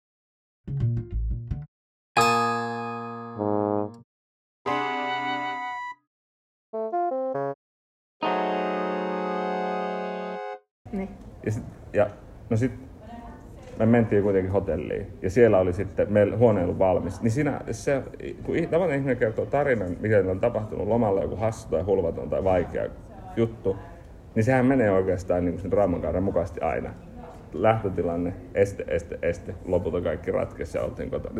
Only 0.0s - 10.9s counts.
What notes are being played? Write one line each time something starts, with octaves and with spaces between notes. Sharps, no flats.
C#3
A#2
F4
A1
A#2
D3
A#2 G#5 A5 D#6
G#2
C3 D4 G#4 F#5 B5 C6
A3
F4
C4
C#3
F#3 A3 D#4 G#4 C5 F#5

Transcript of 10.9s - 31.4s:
Niin. Ja, sit, ja no sit me mentiin kuitenkin hotelliin ja siellä oli sitten meillä huoneilu valmis. Niin siinä se, kun tavallinen ihminen kertoo tarinan, miten on tapahtunut lomalla joku hassu tai hulvaton tai vaikea juttu, niin sehän menee oikeastaan niin sen draamankaaren mukaisesti aina. Lähtötilanne, este, este, este, lopulta kaikki ratkesi ja oltiin kotona.